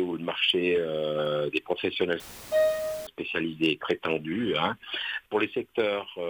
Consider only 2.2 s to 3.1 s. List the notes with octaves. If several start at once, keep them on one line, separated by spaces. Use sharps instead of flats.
D#5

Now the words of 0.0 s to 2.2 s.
où le marché euh, des professionnels